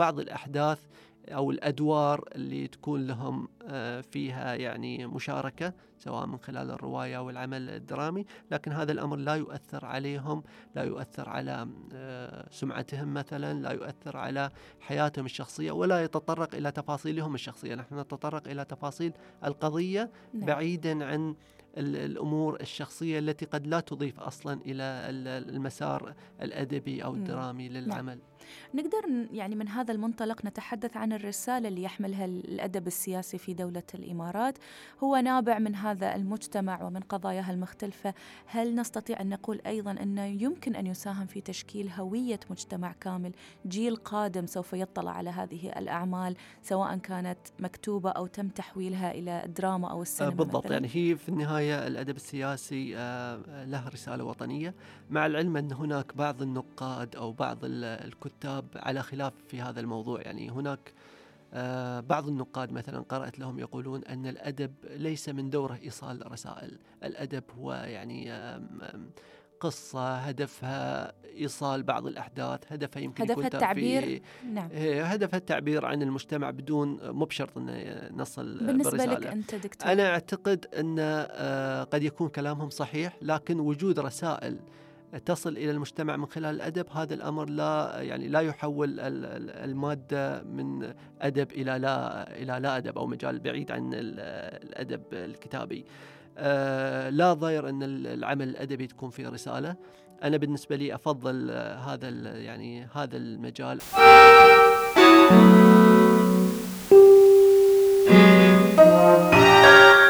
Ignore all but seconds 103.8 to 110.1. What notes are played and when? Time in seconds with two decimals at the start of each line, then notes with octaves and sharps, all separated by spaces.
103.96 G4 A#4 G5 E6
104.96 E4 F#4 C#5 A5 D#6
105.30 F#3 A3 B3
106.92 G4
108.07 F#3 G#3 B3
108.78 F3 D#4
109.32 A#1 G4 A#5 D#7
109.64 C#5 F6 G6 G#6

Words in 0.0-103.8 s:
بعض الأحداث أو الأدوار اللي تكون لهم آه، فيها يعني مشاركة سواء من خلال الرواية أو العمل الدرامي لكن هذا الأمر لا يؤثر عليهم لا يؤثر على آه، سمعتهم مثلا لا يؤثر على حياتهم الشخصية ولا يتطرق إلى تفاصيلهم الشخصية نحن نتطرق إلى تفاصيل القضية نعم. بعيدا عن الأمور الشخصية التي قد لا تضيف أصلا إلى المسار الأدبي أو الدرامي للعمل. نقدر يعني من هذا المنطلق نتحدث عن الرسالة اللي يحملها الأدب السياسي في دولة الإمارات، هو نابع من هذا المجتمع ومن قضاياها المختلفة، هل نستطيع أن نقول أيضا انه يمكن أن يساهم في تشكيل هوية مجتمع كامل، جيل قادم سوف يطلع على هذه الأعمال سواء كانت مكتوبة أو تم تحويلها إلى دراما أو السينما بالضبط. مثلاً. يعني هي في النهاية النهاية الأدب السياسي آه، له رسالة وطنية. مع العلم أن هناك بعض النقاد أو بعض الكتاب على خلاف في هذا الموضوع. يعني هناك آه، بعض النقاد مثلا قرأت لهم يقولون أن الأدب ليس من دوره إيصال رسائل. الأدب هو يعني قصة هدفها إيصال بعض الأحداث هدفها يمكن هدفها يكون التعبير نعم. إيه، هدفها التعبير عن المجتمع بدون مو بشرط أنه نصل بالنسبة برسالة. لك أنت دكتور أنا أعتقد أن آه، قد يكون كلامهم صحيح لكن وجود رسائل تصل إلى المجتمع من خلال الأدب هذا الأمر لا يعني لا يحول المادة من أدب إلى لا إلى لا أدب أو مجال بعيد عن الأدب الكتابي. آه، لا ضير أن العمل الأدبي تكون فيه رسالة. أنا بالنسبة لي أفضل هذا يعني هذا المجال